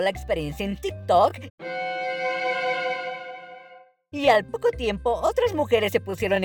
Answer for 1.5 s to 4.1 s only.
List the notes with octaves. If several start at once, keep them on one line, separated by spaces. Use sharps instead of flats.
C5 F#5